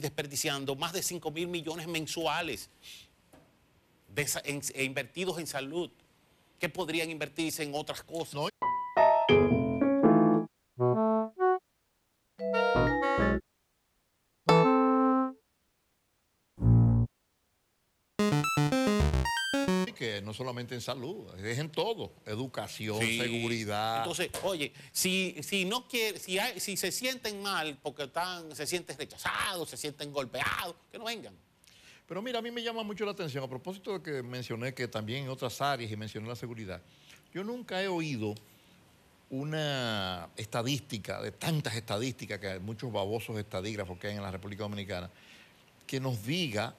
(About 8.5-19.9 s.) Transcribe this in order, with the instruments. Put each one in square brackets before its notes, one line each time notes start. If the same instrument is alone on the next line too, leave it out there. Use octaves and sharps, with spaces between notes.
[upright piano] B5
D#5 E5 A5 A#5
G1 E2 G#4 D7 G7
F1
C#4
D#3 E3 A3 F4
[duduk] B2
A3
F#4
[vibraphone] G3 B4 E5
[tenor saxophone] A#4 [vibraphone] B4 D#5 F5
[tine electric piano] A1 B2 D#5 [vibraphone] D4
[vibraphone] E4 B4 G#5 [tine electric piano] A#6
[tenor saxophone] C#4
[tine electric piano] B1 G#3 A6 [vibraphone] E4 F#4
[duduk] E3 [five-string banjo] A4
[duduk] C4
[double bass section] A#1
[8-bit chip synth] G#3
D3
E6
D3
C4
G#3
D2
C2
A#5
G6
C#4
F#3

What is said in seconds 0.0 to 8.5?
y desperdiciando más de 5 mil millones mensuales de sa- en- e invertidos en salud, que podrían invertirse en otras cosas. No,